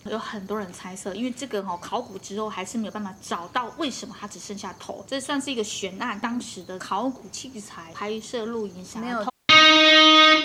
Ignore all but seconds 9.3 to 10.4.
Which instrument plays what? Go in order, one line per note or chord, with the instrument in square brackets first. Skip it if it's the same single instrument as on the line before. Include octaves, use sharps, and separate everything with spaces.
[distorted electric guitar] D#4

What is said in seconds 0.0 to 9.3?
有很多人猜测，因为这个哦，考古之后还是没有办法找到为什么他只剩下头，这算是一个悬案。当时的考古器材、拍摄录影啥，没有